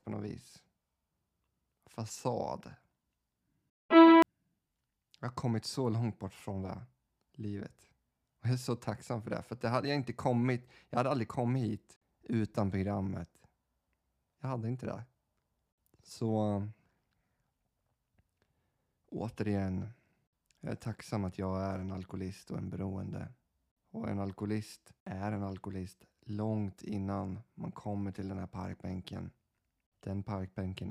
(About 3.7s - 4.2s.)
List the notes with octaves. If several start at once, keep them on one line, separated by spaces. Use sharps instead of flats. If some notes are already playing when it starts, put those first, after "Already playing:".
E4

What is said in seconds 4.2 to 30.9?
Jag har kommit så långt bort från det livet. Och jag är så tacksam för det, för det hade jag inte kommit, jag hade aldrig kommit hit utan programmet. Jag hade inte det. Så eh, återigen, jag är tacksam att jag är en alkoholist och en beroende. Och en alkoholist är en alkoholist långt innan man kommer till den här parkbänken. Den parkbänken